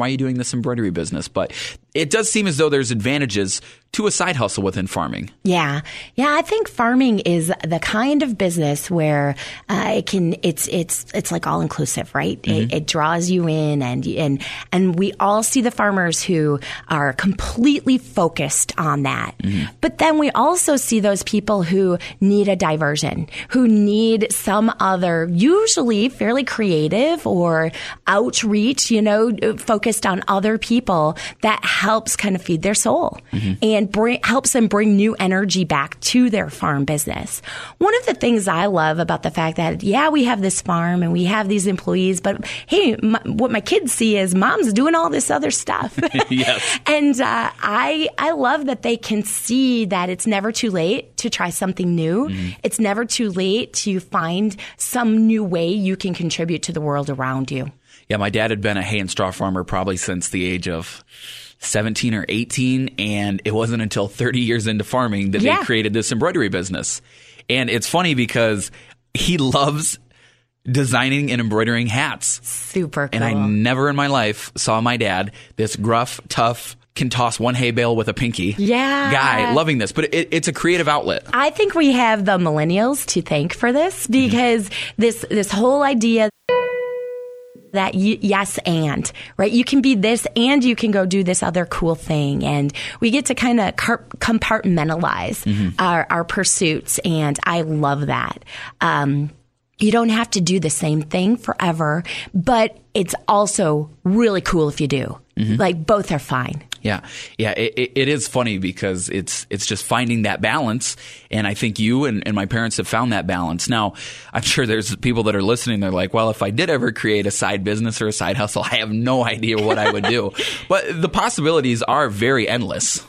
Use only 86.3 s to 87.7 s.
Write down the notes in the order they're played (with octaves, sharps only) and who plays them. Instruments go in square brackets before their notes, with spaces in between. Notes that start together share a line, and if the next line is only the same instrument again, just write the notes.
[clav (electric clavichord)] B4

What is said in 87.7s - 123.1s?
that y- yes and right you can be this and you can go do this other cool thing and we get to kind of car- compartmentalize Mhm. our our pursuits and I love that. Um, you don't have to do the same thing forever, but it's also really cool if you do. Mhm. Like both are fine. Yeah, yeah. It, it, it is funny because it's it's just finding that balance, and I think you and, and my parents have found that balance. Now, I'm sure there's people that are listening. They're like, "Well, if I did ever create a side business or a side hustle, I have no idea what I would do." but the possibilities are very endless.